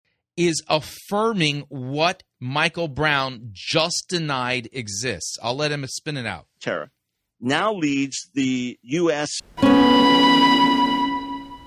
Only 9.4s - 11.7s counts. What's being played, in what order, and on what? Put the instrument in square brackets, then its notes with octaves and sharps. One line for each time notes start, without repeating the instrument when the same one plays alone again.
[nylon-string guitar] B3 C#4 [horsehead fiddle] B5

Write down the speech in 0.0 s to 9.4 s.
is affirming what Michael Brown just denied exists. I'll let him spin it out. Tara now leads the U.S.